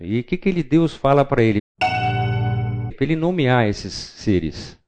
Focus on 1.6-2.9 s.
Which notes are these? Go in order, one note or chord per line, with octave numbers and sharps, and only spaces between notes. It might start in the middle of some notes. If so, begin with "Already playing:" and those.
A#1 G2 D3 F#5 E7